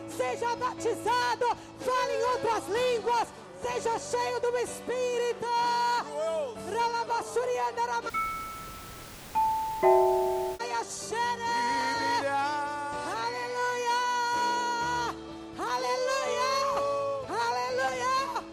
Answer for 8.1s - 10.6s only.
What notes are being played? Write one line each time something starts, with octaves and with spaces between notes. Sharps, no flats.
E6 C#7
A5
F#4 D#5 E5 G5 A5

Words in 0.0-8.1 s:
Seja batizado, fale em outras línguas, seja cheio do Espírito.